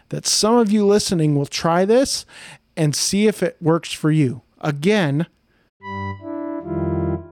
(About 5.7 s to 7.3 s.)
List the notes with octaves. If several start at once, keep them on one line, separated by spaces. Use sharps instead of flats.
G2 G3 B5
D4 E4
F2 D#3 G3 E4 F4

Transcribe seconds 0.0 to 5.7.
that some of you listening will try this and see if it works for you. Again,